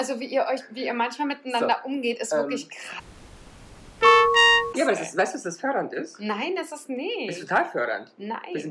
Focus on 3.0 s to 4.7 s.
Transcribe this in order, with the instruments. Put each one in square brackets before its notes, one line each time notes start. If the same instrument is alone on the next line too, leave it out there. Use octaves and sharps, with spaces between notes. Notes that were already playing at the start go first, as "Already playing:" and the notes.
[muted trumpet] A4 [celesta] A#4 C#6
[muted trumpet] A#5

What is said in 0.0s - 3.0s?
Also wie ihr euch, wie ihr manchmal miteinander umgeht, ist Ähm, wirklich krass.